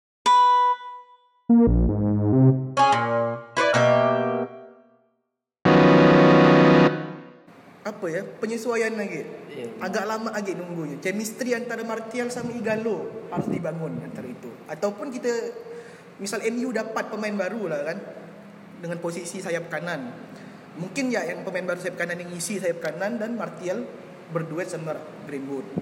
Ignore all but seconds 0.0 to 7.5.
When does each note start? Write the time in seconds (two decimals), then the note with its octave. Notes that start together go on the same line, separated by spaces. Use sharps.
0.26 B4
1.49 A#3
1.67 A#1
1.89 G#2
2.33 C3
2.77 C#4 G#4
2.92 A#2
3.57 E4 B4 C5 D5
3.74 B2 A#3 G4 E5
5.65 D#3 F3 F#3 B3 C#4